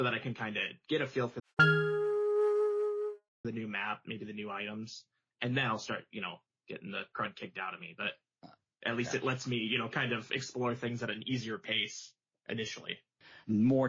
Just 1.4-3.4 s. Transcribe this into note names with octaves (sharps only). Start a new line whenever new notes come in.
D#3 G#4 F6 G#6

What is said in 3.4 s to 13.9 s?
the new map, maybe the new items, and then I'll start, you know, getting the crud kicked out of me. But at least yeah. it lets me, you know, kind of explore things at an easier pace initially. More